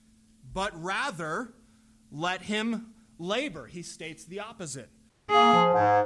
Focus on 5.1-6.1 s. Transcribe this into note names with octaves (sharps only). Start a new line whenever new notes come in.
A#3 G#4
F3
G#2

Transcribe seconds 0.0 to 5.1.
but rather let him labor. He states the opposite.